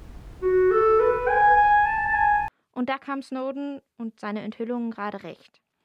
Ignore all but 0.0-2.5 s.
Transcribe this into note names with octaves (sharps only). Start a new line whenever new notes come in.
F#4
A4
B4
G#5
G#5
A5
A5
G#5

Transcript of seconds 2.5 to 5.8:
Und da kam Snowden und seine Enthüllungen gerade recht,